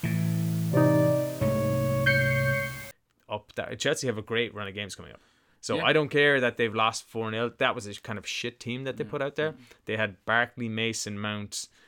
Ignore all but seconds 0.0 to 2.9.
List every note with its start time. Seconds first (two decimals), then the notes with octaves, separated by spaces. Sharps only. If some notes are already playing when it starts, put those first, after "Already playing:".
0.03 A2 E3
0.73 C3 D#4 D5
1.41 C2 G#2 A3 C#5
2.06 C#5 G6 C7 C#7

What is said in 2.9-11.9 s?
up that Chelsea have a great run of games coming up. So Yeah. I don't care that they've lost four 0 That was a kind of shit team that they put out there. They had Barkley, Mason, Mount.